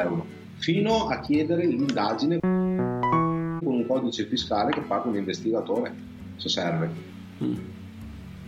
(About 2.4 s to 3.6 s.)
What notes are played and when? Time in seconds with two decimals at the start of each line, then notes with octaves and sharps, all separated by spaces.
2.43 F#3
2.79 B2
3.03 B5
3.12 E3 C#6